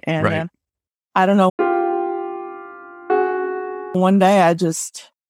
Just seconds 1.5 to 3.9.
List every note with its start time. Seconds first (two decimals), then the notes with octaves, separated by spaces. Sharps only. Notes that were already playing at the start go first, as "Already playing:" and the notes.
1.59 F4 G4
3.10 F#4 G#4